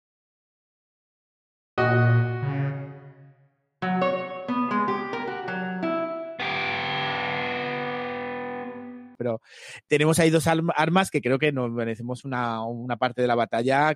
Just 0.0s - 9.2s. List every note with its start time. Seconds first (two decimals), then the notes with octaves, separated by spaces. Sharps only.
1.78 A#2 F#4 D#5
2.42 C#3
3.82 F#3
4.02 C#5
4.48 B3
4.71 G#3
4.88 G4
5.13 A#4
5.27 F#4
5.48 F#3
5.83 E4
6.40 B3 G4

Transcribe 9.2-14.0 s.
pero tenemos ahí dos armas que creo que nos merecemos una, una parte de la batalla